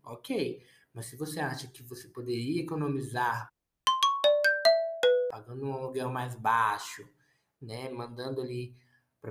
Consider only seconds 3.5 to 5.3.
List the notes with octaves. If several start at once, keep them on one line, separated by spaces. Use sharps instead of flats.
C6
C#6
D5
G6
E5
B4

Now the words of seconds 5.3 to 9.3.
pagando um aluguel mais baixo, né, mandando ali para